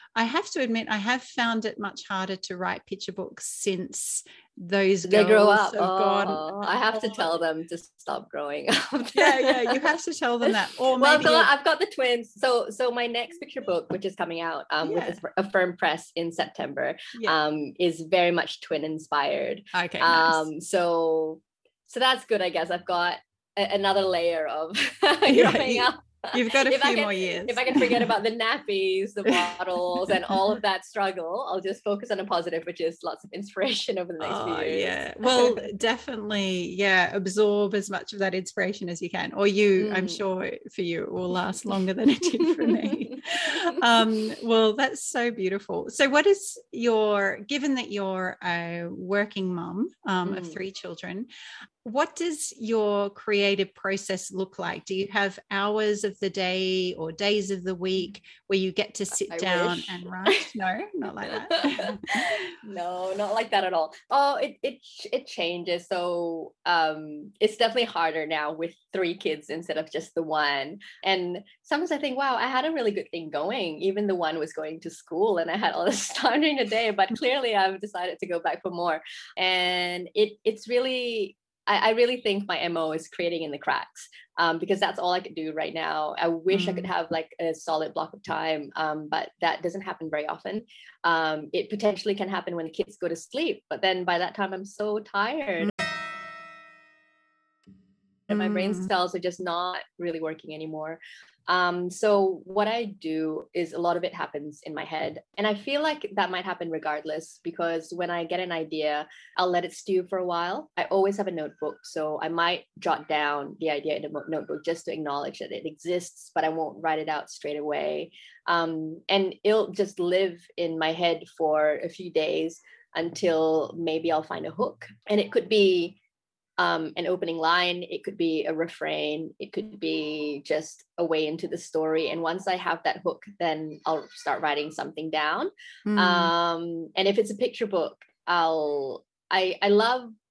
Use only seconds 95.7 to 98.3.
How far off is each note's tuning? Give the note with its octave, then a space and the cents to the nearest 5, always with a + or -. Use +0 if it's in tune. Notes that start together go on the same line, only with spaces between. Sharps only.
D#4 +0 E5 +0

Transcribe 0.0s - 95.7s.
i have to admit i have found it much harder to write picture books since those they grow up. Have oh, gone, I have to tell them to stop growing up. yeah, yeah, you have to tell them that. Or well, so I've got the twins. So, so my next picture book, which is coming out um, yeah. with Affirm Press in September, yeah. um, is very much twin inspired. Okay. Um, nice. so, so that's good. I guess I've got a- another layer of yeah, you. You've got a few can, more years. If I can forget about the nappies, the bottles, and all of that struggle, I'll just focus on a positive, which is lots of inspiration over the next oh, few years. Yeah. Well, definitely, yeah, absorb as much of that inspiration as you can. Or you, mm. I'm sure for you, it will last longer than it did for me. um, well, that's so beautiful. So, what is your, given that you're a working mum um, mm. of three children, what does your creative process look like? Do you have hours of the day or days of the week where you get to sit I down wish. and write? No, not like that. no, not like that at all. Oh, it it it changes. So um, it's definitely harder now with three kids instead of just the one. And sometimes I think, wow, I had a really good thing going. Even the one was going to school and I had all this time during the day. But clearly, I've decided to go back for more. And it it's really I, I, really think my MO is creating in the cracks um, because that's all I could do right now. I wish mm. I could mm. have like a solid block of time, um, but that doesn't happen very often. Um, it potentially can happen when the kids go to sleep, but then by that time I'm so tired mm.